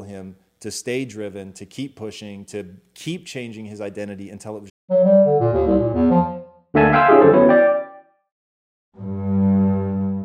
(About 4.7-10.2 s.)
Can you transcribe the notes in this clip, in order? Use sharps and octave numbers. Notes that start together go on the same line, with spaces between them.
F#3
G3
D3
A#2
D#2
C2
A#2
E2
F3
D2 D3 A#3 E5 G#5 A5
E5 F5 G5 G#5 C6 E6
C#4 D#4 F4 G4 G#4
F#2 D3 A4 C5 A5
E3 B3 C#4 E4 F#4 C#5
D5 G5
G2